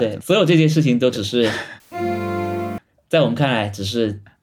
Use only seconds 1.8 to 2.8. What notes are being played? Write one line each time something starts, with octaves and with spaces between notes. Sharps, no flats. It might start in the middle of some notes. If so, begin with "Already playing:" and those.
G2 F3 A3 F4